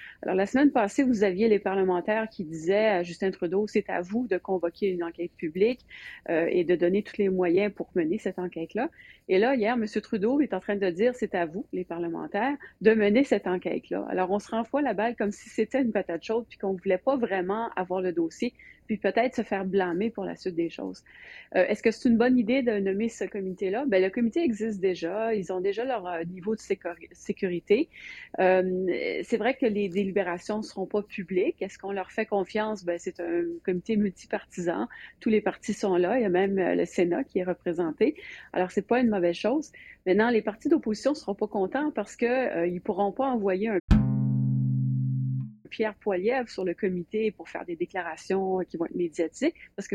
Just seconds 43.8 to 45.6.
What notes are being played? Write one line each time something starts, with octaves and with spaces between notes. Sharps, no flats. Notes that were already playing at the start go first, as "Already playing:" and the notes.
C3 G#3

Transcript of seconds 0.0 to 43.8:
Alors, la semaine passée, vous aviez les parlementaires qui disaient à Justin Trudeau, c'est à vous de convoquer une enquête publique euh, et de donner tous les moyens pour mener cette enquête-là. Et là, hier, M. Trudeau est en train de dire, c'est à vous, les parlementaires, de mener cette enquête-là. Alors, on se renvoie la balle comme si c'était une patate chaude, puis qu'on ne voulait pas vraiment avoir le dossier puis peut-être se faire blâmer pour la suite des choses. Euh, est-ce que c'est une bonne idée de nommer ce comité-là? Ben, le comité existe déjà, ils ont déjà leur euh, niveau de sécurité. Euh, c'est vrai que les délibérations ne seront pas publiques. Est-ce qu'on leur fait confiance? Ben, c'est un comité multipartisan. Tous les partis sont là. Il y a même le Sénat qui est représenté. Alors, c'est pas une mauvaise chose. Maintenant, les partis d'opposition ne seront pas contents parce euh, ne pourront pas envoyer un